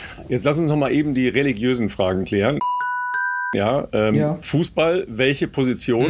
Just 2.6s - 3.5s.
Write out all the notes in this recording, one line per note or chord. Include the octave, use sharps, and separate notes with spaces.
B5
F#6
G6